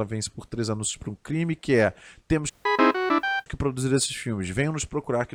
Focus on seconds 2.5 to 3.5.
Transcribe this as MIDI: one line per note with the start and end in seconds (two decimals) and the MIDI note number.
2.65 2.75 68
2.65 2.75 83
2.79 2.90 60
2.79 2.90 63
2.79 2.90 64
2.79 2.90 68
2.94 3.09 66
3.10 3.18 62
3.10 3.18 64
3.23 3.39 79